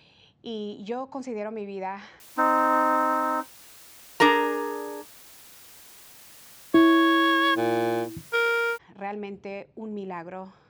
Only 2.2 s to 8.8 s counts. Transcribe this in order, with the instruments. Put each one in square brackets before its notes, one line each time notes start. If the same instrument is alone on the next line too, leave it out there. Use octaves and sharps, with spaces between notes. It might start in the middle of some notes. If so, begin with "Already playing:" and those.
[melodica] C4 D#4
[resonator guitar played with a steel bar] D4 G#4 A#4 A#5
[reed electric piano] E4 [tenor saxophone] C#5
[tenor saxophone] A#2
A#4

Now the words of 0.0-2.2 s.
Y yo considero mi vida